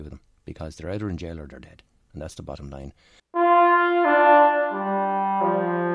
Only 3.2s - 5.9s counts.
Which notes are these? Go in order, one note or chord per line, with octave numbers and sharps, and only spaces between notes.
F4
D4
G3
F3